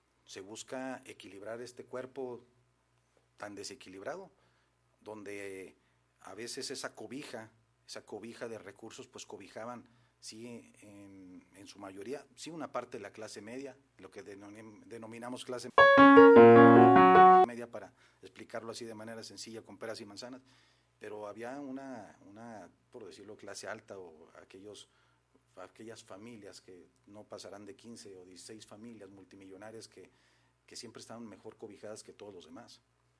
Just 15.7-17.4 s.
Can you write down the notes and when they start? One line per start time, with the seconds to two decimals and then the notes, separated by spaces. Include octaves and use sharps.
15.78 C#5
15.98 C#4
16.16 A#4
16.36 A#2
16.56 C#4
16.76 F#4
16.96 F#3
17.15 F#4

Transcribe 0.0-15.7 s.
Se busca equilibrar este cuerpo tan desequilibrado, donde a veces esa cobija, esa cobija de recursos, pues cobijaban, sí, en, su mayoría, sí, una parte de la clase media, lo que denominamos clase